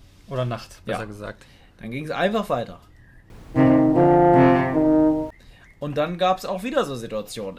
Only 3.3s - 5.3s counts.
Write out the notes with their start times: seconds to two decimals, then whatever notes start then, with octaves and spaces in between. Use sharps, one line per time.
3.56 C3 D#3
3.95 D3 F3
4.34 C3
4.74 D#3